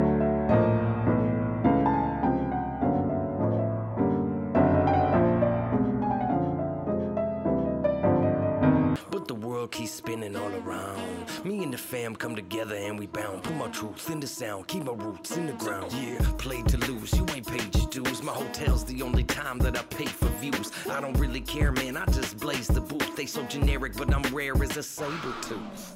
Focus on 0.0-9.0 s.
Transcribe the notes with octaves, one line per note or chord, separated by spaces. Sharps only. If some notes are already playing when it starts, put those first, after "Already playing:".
Already playing: D2 D3 F#3 A3 E5
E5
A#1 A2 F3 A#3 D#5
B1 A2 E3
C#2 C#3 E3 A3 F5
A5
G#5
C#2 C3 F3 G5
F#5
G1 F#2 D3 F#3 A#3 F5
E5
A1 A2 F3 D#5
E5
F#2 D3 G3 A#3
F#1 F2 D3 F#3 E5
D#5
G5
F#5
A#1 A#2 F3 E5
D5
C2 B2 G#3
G#5
G5
F#5
F#2 D3 F3 F5
E5
F2 C3 F3 G#3 D#5
E5
D2 C3 E3 G3 E5
D#5
D5
G#1 G2 D3 F3 D5
D#5
D#5
G1 F2 C3 D#3